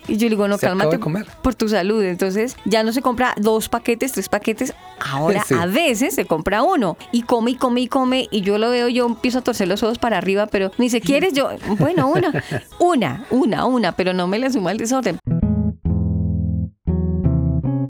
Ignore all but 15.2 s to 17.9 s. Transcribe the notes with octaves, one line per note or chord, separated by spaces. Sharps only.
B2 E3
E2 A2 G#3 A3
E2 G#2
E2 F#3
D#2 C3 E3
C3 B3 C#4